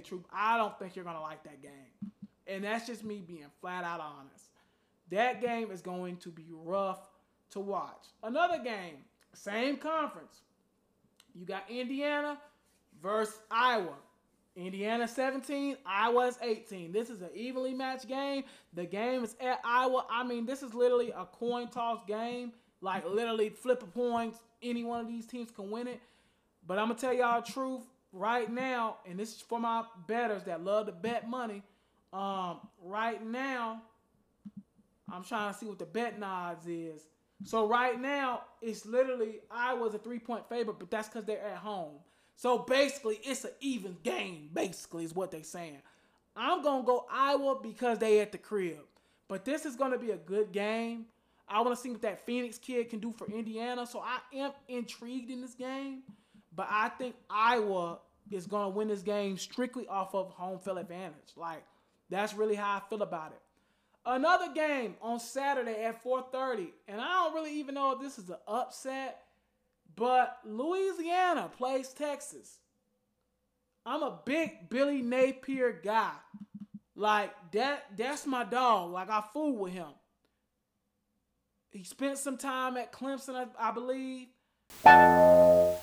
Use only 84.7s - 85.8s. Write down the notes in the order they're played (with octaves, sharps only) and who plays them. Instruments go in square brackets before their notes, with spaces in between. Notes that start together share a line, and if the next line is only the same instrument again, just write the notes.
[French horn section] F2 D#5 [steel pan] F#5 A5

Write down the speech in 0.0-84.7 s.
the truth. I don't think you're going to like that game. And that's just me being flat out honest. That game is going to be rough to watch. Another game same conference. You got Indiana versus Iowa. Indiana 17, Iowa 18. This is an evenly matched game. The game is at Iowa. I mean, this is literally a coin toss game. Like literally flip a point, Any one of these teams can win it. But I'm gonna tell y'all the truth right now, and this is for my betters that love to bet money. Um, right now, I'm trying to see what the bet odds is. So right now, it's literally I was a three point favorite, but that's because they're at home. So basically, it's an even game. Basically, is what they're saying. I'm gonna go Iowa because they at the crib, but this is gonna be a good game. I want to see what that Phoenix kid can do for Indiana. So I am intrigued in this game, but I think Iowa is gonna win this game strictly off of home field advantage. Like that's really how I feel about it. Another game on Saturday at 4:30, and I don't really even know if this is an upset, but Louisiana plays Texas. I'm a big Billy Napier guy. Like that that's my dog. Like I fool with him. He spent some time at Clemson, I, I believe.